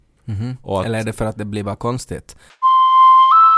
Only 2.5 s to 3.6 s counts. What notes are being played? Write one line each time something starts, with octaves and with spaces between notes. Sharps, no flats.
C6
E6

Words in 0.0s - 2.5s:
Mhm. Och att- Eller är det för att det blir bara konstigt